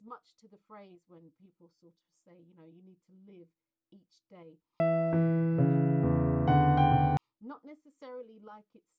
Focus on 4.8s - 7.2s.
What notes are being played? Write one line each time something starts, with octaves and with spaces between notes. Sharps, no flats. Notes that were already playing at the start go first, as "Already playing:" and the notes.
Already playing: E3 E5
E3
C#3
E2
D3 F#5
G5
D3